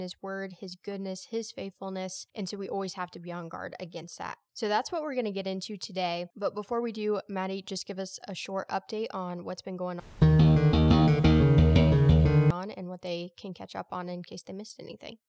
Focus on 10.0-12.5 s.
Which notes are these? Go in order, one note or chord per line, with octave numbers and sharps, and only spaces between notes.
D#2 D#3
D#2
D3
D#2
D#2
D3
D#2 D#3
C#3
D#2
D#2
C#3
D#2
D3 D#3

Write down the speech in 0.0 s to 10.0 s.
his word, his goodness, his faithfulness. And so we always have to be on guard against that. So that's what we're going to get into today. But before we do, Maddie, just give us a short update on what's been going